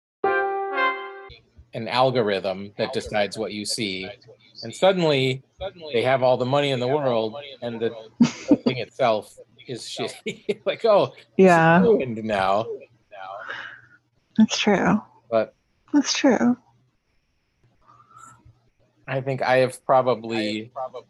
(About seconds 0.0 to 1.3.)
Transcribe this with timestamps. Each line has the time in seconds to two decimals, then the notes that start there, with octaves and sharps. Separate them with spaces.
0.24 F4 G4 C5 G5
0.72 C#4 F4 C5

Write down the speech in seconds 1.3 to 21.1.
an algorithm that decides what you see. And suddenly they have all the money in the world and the, the thing itself is shitty like oh Yeah, ruined now that's true. but That's true. I think I have probably